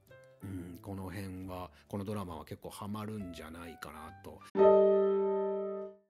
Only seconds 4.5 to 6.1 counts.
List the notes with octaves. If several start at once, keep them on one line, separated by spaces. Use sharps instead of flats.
G3 A4 D#5